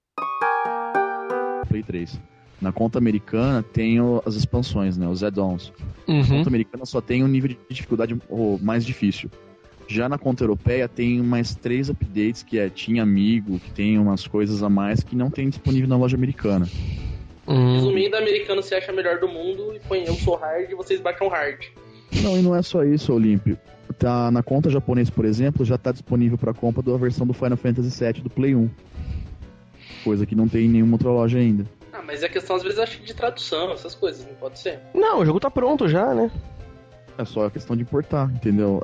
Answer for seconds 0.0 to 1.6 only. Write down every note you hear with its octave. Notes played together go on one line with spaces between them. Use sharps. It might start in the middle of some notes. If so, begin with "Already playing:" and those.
C#6 D#6
A#4 G5 G#5 D6
A#3
G4 F#5 G5
B3